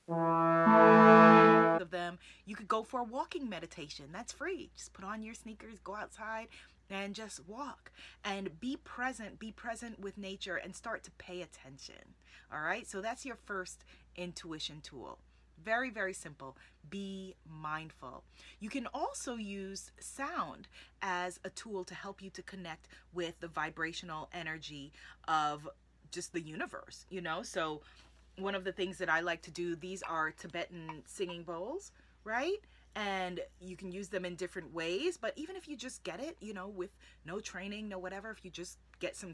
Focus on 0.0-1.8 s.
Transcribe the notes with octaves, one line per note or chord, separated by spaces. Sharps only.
E3
A3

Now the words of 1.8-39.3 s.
of them. You could go for a walking meditation. That's free. Just put on your sneakers, go outside, and just walk and be present be present with nature and start to pay attention. All right? So that's your first intuition tool. Very very simple. Be mindful. You can also use sound as a tool to help you to connect with the vibrational energy of just the universe you know? So one of the things that i like to do these are tibetan singing bowls right and you can use them in different ways but even if you just get it you know with no training no whatever if you just get some